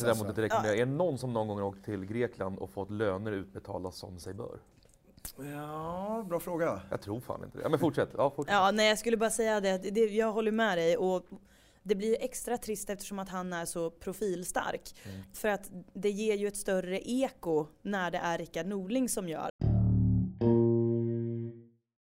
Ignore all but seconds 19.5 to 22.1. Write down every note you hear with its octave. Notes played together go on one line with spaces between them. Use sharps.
D1
A#2